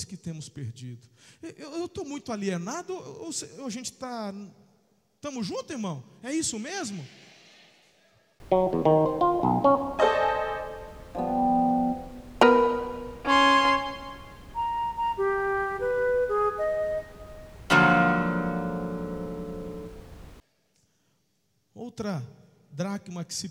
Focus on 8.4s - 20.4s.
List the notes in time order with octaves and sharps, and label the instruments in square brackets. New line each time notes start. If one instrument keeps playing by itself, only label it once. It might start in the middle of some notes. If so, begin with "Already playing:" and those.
[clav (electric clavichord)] F#3
E2
D#3
C5
F4
B1
C#4
[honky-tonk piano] A4 C5 D5 D#5 G#5
[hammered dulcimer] F3 G3 B3
[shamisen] B3 A#4 B4
[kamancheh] C#4 C6
[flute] A#5
A#5
G4
B4
G#4
D#5
[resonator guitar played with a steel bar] G#2 D3 F3 F#3 A#3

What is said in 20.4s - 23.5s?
Outra dracma que se